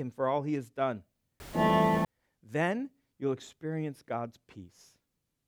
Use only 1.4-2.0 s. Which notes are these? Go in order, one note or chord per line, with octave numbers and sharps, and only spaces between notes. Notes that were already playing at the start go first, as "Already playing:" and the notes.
F2 E3 G3 A3 C4 E4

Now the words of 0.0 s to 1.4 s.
Him for all He has done.